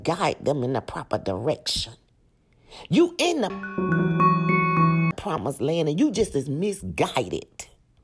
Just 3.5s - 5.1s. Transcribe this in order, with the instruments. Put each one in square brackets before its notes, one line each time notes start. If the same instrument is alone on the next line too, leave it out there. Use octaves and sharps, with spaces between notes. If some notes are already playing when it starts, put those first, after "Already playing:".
Already playing: [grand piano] G3 [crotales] C#6
[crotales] F#6
[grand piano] F#3
[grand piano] E3 [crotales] F#6
[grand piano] F#3
[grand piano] F#3 [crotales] C#6
[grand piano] F#3 [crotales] C#7
[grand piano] E3 [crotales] C#6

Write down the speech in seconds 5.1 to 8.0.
promised land and you just as misguided